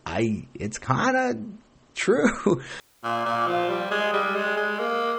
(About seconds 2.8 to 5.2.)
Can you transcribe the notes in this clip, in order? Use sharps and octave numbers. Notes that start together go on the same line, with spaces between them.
A#2
A#2
F3
G3
G#3
G3
G#3
G#3
A#3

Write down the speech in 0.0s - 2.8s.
I it's kind of true,